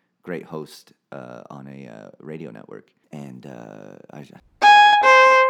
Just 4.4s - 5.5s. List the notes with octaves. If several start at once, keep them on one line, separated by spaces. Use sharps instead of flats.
G#5
C5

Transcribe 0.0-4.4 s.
great host uh, on a uh, radio network, and uh, I,